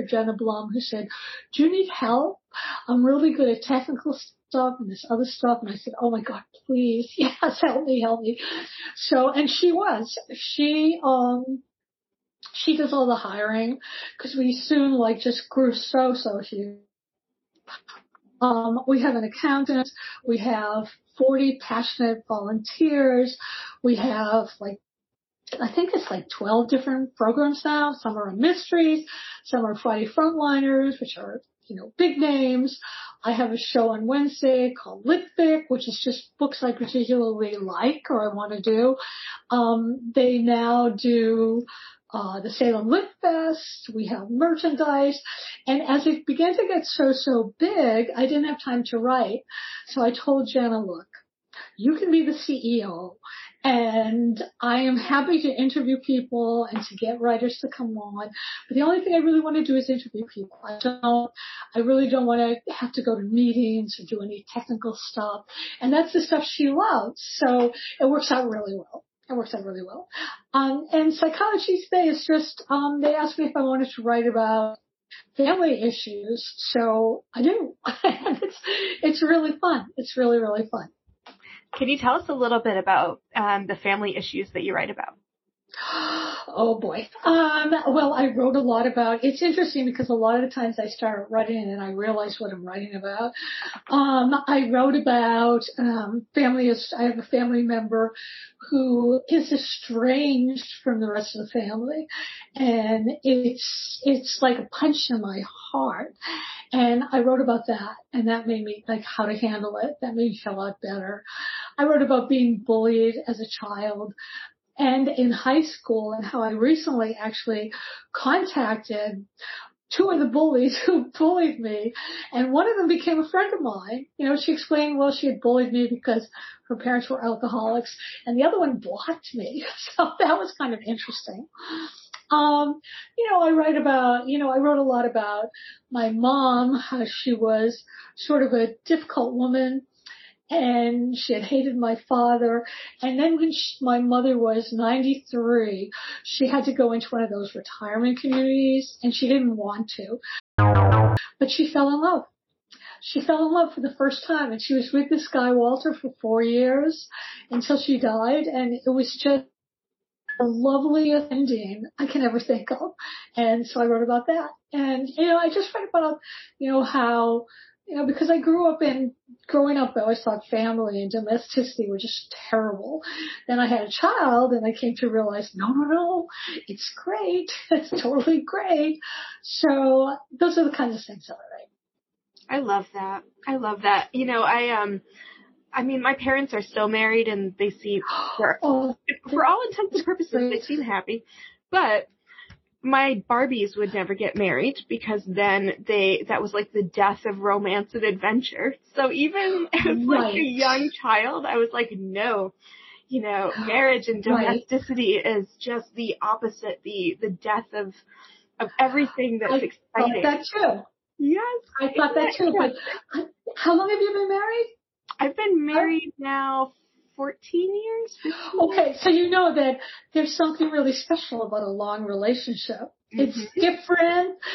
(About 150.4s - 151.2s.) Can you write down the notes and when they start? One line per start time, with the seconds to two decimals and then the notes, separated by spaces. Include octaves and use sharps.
150.58 G#2
150.75 G2
150.92 A2